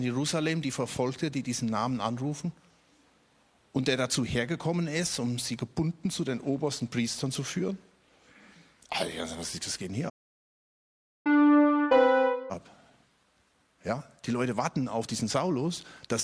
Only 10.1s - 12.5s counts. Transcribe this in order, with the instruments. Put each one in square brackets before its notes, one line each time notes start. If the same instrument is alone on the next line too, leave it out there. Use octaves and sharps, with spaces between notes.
[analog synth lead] D4
[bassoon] C4 [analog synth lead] B4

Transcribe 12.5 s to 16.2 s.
ab? Ja, die Leute warten auf diesen Saulus, dass